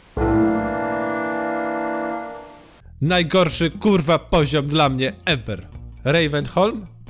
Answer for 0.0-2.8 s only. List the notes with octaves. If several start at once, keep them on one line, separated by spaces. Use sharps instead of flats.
B1 A2 E3 A#3 D4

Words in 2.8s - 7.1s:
najgorszy kurwa poziom dla mnie ever. Ravenholm?